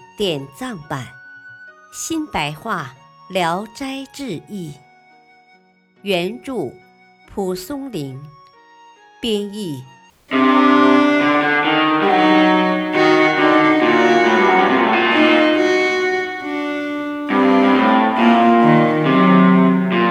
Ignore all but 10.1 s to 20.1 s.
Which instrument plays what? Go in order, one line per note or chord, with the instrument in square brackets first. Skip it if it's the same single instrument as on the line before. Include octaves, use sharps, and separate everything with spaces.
[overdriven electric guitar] C3 [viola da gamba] D4
[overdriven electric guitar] D3
D3
D#3
G3
[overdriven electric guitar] F#3 [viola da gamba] D#4
[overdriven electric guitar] D#3 [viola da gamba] F#4
[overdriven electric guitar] D3 [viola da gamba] D#4
[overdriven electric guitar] A#2 [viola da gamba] F#4
[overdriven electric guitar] A2
G2
F#2
G2
C3
A#2
A2
A#2
[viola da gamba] D#4
F#4
D4
[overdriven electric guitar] G2 [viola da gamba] C4
[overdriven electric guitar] G2
A2
[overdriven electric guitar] A#2 [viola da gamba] A#3
[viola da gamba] D#3
[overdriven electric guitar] C3 [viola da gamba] F#3
[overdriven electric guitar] A#2